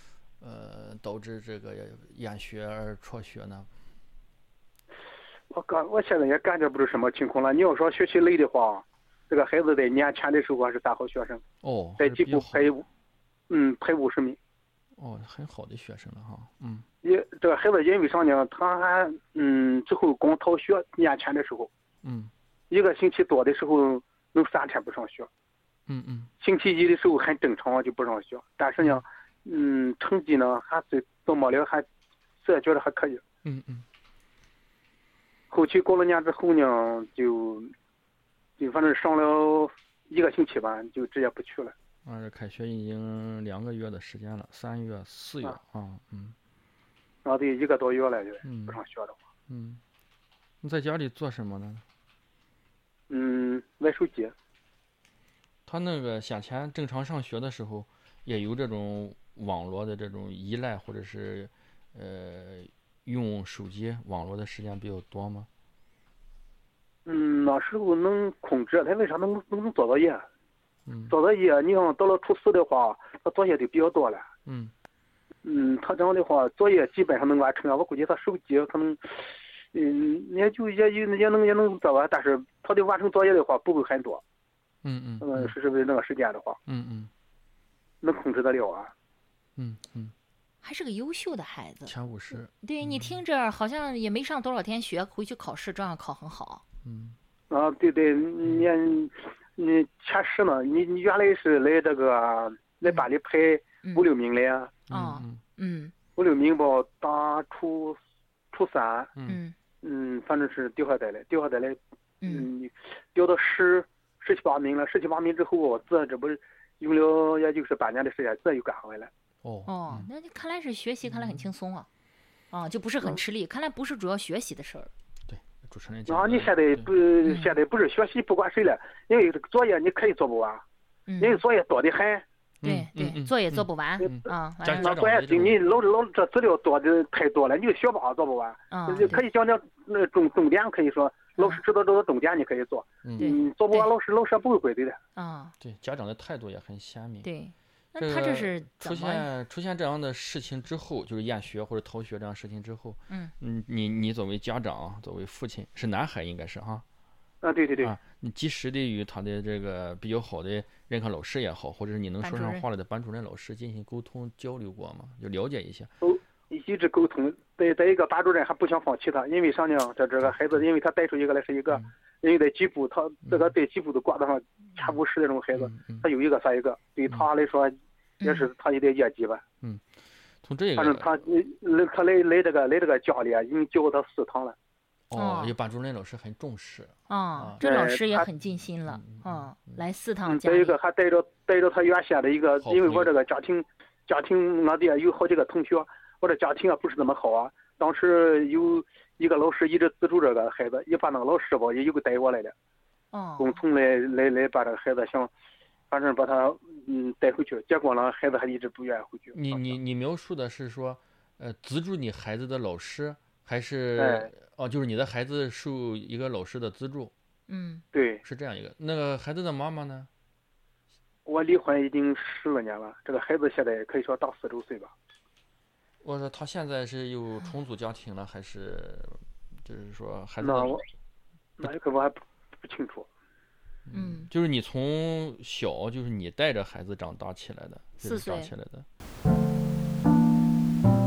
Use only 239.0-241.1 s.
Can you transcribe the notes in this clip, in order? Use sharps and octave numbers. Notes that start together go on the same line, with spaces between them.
D3 F3 A3
E3 A#3 D4
A#2 G3 C4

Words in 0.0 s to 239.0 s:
呃，导致这个厌学而辍学呢？我感我现在也感觉不出什么情况了。你要说学习累的话，这个孩子在年前的时候还是大好学生，哦，在几还是比较好乎排五，嗯排五十名。哦，很好的学生了哈，嗯也这个孩子因为啥呢？他还嗯之后光逃学年前的时候，嗯一个星期多的时候能三天不上学，嗯嗯星期一的时候很正常就不上学，但是呢，嗯，成绩呢还是到末了还，这觉得还可以。嗯嗯，后期过了年之后呢，就就反正上了一个星期吧，就直接不去了。啊，这开学已经两个月的时间了，三月、四月啊。啊，嗯。然后得一个多月了，就嗯。不上学的话，嗯，你在家里做什么呢？嗯，玩手机，他那个先前正常上学的时候，也有这种网络的这种依赖，或者是呃用手机网络的时间比较多吗？嗯，那时候能控制，他为啥能能能做作业？嗯做作业，你像到了初四的话，他作业就比较多了。嗯嗯，他这样的话，作业基本上能完成了。我估计他手机可能，嗯，也就也也也能也能做完，但是他的完成作业的话不会很多。嗯嗯嗯，是是为那个时间的话，嗯嗯能控制得了啊。嗯嗯，还是个优秀的孩子。前五十，对你听着好像也没上多少天学，回去考试照样考很好。嗯。啊，对对，你你前十嘛？你你原来是来这个来班里排嗯。五六名的，啊嗯。嗯五六名吧，打初初三，嗯。嗯。嗯，反正是掉下来了，掉下来了，嗯。嗯，掉到十十七八名了，十七八名之后，我自这不是用了也就是半年的时间，自又赶回来了。哦哦，那你看来是学习看来很轻松啊，啊，就不是很吃力。看来不是主要学习的事儿。对，主持人讲啊，你现在不嗯。现在不是学习不管谁了，因为这个作业你可以做不完，嗯。因为作业多得很。对嗯嗯对，嗯作业做不完嗯。啊，家完了。那关键是你老老这资料多的太多了，你就学不好做不完。啊，就可以讲讲那重重点，可以说老师知道这个重点，你可以做。嗯。对嗯，做不完老师老师也不会怪你的。啊，对家长的态度也很鲜明。对，那这个他这是出？现出现这样的事情之后，就是厌学或者逃学这样事情之后，嗯嗯，你你作为家长，作为父亲，是男孩应该是哈啊，对对对，啊，你及时的与他的这个比较好的任课老师也好，或者是你能说上话来的班主任老师进行沟通交流过吗？就了解一下。一直沟通。再再一个，班主任还不想放弃他，因为啥呢？这这个孩子，因为他带出一个来是一个，因为在几部他这个在几部都挂得上前五十那种孩子，他有一个算一个，对他来说也是他一点业绩吧。嗯从这个反正他来他来来这个来这个家里啊，已经教过他四堂了。哦哦，有班主任老师很重视。啊，这老师也很尽心了啊，来四趟嗯，家再一个还带着带着他原先的一个，因为我这个家庭家庭俺爹有好几个同学，我这家庭啊不是那么好啊。当时有一个老师一直资助这个孩子，也把那个老师吧也有个带过来的，哦共同来来来把这个孩子想，反正把他嗯带回去。结果呢，孩子还一直不愿意回去。你你你描述的是说，呃，资助你孩子的老师，还是哎哦，就是你的孩子受一个老师的资助，嗯对是这样一个。那个孩子的妈妈呢？我离婚已经十二年了，这个孩子现在可以说大四周岁吧。我说他现在是有重组家庭了，还是就是说孩子那我那个我还不不清楚。嗯，就是你从小就是你带着孩子长大起来的，四岁是长起来的。